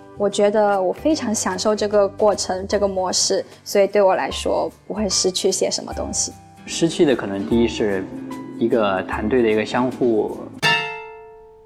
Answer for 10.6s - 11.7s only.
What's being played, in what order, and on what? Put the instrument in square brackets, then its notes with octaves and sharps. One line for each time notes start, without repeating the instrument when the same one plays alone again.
[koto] A4 F5 A5 A#5